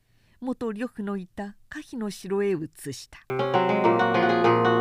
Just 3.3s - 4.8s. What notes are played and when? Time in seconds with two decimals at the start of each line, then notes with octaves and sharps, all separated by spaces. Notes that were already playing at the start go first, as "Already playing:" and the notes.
Already playing: C3
3.39 C#4
3.54 F#3 C4
3.69 G#3
3.84 A#2 A#3
3.99 F#4
4.14 F3 G#4
4.22 F#4
4.29 G#4
4.44 A#2 G#4
4.65 F#4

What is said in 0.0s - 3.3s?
元呂布のいた可否の城へ移した。